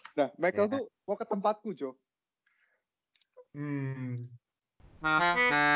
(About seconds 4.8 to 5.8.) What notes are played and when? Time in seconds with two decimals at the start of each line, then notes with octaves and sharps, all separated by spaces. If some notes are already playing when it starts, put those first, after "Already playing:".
5.04 D#3
5.19 F3
5.36 B3
5.51 D3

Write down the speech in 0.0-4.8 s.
Nah, Michael Ya. tuh mau ke tempatku, Jo. Hmm.